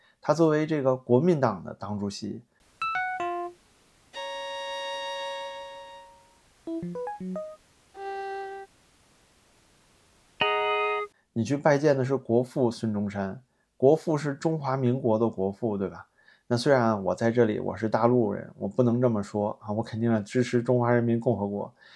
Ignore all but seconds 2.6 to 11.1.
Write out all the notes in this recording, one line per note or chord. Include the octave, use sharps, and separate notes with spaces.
E6
F#5
F4
C#5 A#5
E4
F3
B4
G#5
F#3
D#5
G4
G#4 D#5 F#5 A#5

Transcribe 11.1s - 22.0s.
你去拜见的是国父孙中山，国父是中华民国的国父，对吧？那虽然我在这里我是大陆人，我不能这么说啊，我肯定要支持中华人民共和国。